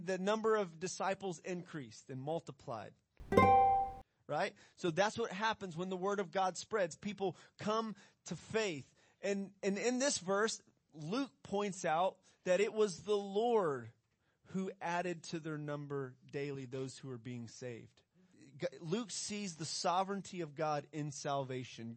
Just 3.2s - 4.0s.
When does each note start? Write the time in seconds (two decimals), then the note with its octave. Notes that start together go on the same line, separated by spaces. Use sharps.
3.32 G4
3.37 C5
3.42 G5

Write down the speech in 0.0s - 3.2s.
the number of disciples increased and multiplied